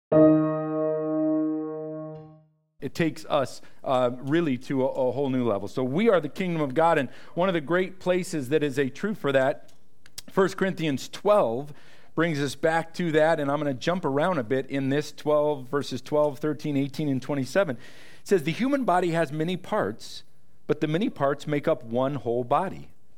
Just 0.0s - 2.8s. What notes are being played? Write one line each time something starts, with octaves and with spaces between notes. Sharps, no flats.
D#3 D#5